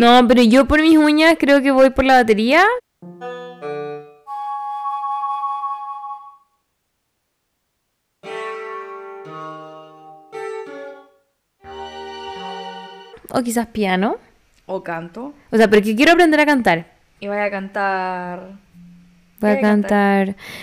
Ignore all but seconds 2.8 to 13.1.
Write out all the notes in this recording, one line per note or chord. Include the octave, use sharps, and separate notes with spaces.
F3
B3
D3
G#5 C#6
G3 A3 G4
D#3
G4 A4
C#4
D#2 G4 A#4 F#6
F#3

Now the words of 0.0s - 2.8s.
No, pero yo por mis uñas creo que voy por la batería